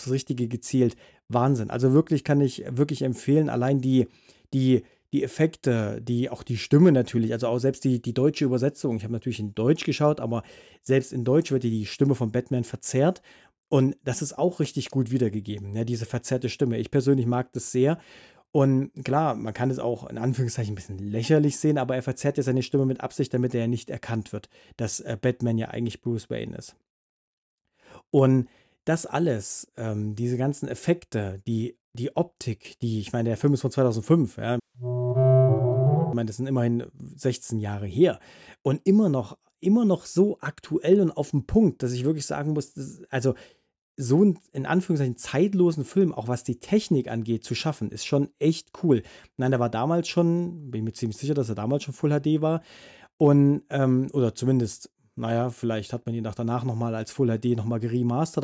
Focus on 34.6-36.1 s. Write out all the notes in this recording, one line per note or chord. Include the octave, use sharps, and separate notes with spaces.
B2
C3
A2
B2
C3
D3
E3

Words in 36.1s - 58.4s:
meine, das sind immerhin 16 Jahre her und immer noch, immer noch so aktuell und auf dem Punkt, dass ich wirklich sagen muss, das, also so einen, in Anführungszeichen, zeitlosen Film, auch was die Technik angeht, zu schaffen, ist schon echt cool. Nein, der war damals schon, bin mir ziemlich sicher, dass er damals schon Full HD war. Und, ähm, oder zumindest, naja, vielleicht hat man ihn auch danach nochmal als Full HD nochmal geremastert,